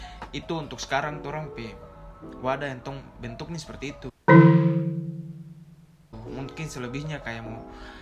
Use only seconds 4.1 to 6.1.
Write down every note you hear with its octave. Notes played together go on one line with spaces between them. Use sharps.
D3 E3 F3 E4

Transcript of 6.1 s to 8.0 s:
Mungkin selebihnya kayak mau